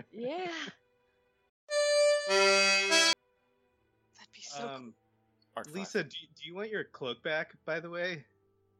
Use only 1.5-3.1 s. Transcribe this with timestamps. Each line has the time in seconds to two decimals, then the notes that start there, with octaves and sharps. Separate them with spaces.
1.71 D5
2.29 G3
2.91 E4